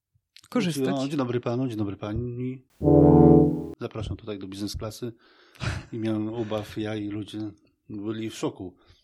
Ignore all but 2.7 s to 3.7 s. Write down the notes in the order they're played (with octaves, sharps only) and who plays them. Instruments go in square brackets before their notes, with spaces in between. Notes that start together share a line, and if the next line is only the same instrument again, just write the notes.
[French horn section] E2 D3